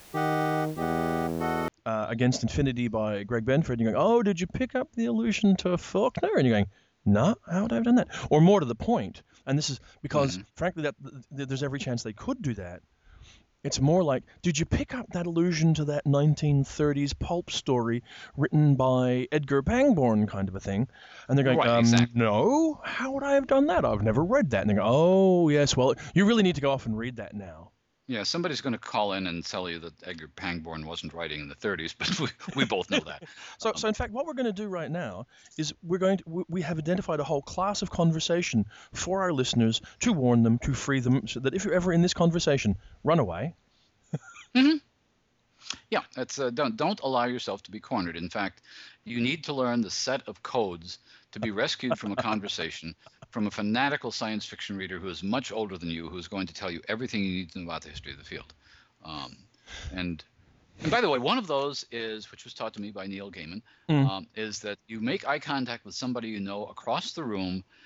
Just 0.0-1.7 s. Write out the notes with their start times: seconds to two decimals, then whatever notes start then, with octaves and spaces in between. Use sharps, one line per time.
0.14 D#3 G4 D#5 F#5
0.77 E2 G4 D#5 F#5
1.39 F#4 A4 D#5 F#5